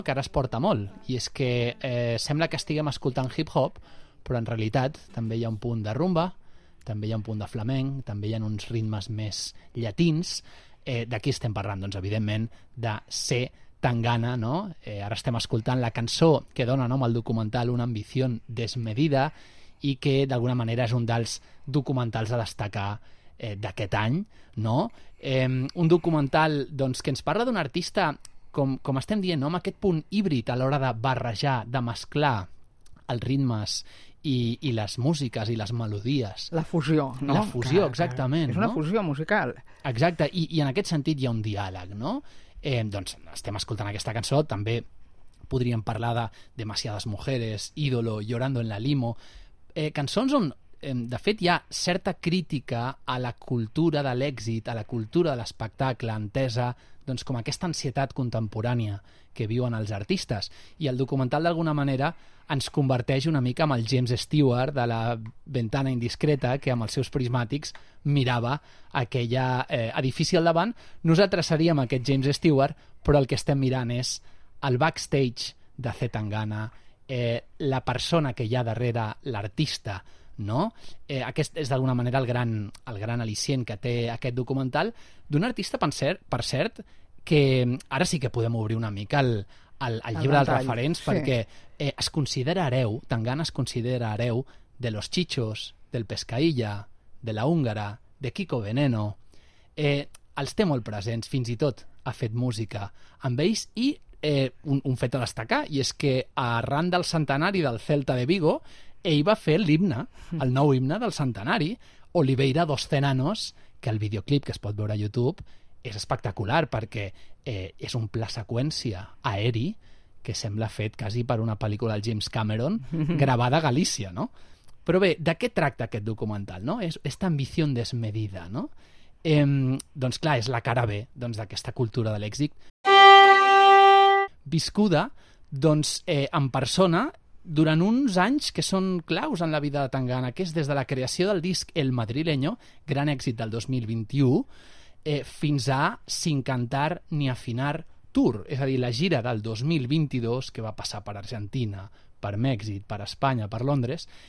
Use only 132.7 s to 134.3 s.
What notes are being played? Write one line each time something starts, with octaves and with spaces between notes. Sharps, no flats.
G4
G4